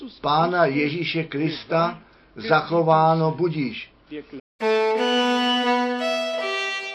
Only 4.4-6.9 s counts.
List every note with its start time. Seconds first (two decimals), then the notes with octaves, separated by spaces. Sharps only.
4.61 A3 A4
4.97 B3 B4
5.64 B3
6.00 E5
6.40 G4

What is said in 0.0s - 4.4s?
Pána Ježíše Krista zachováno budíš.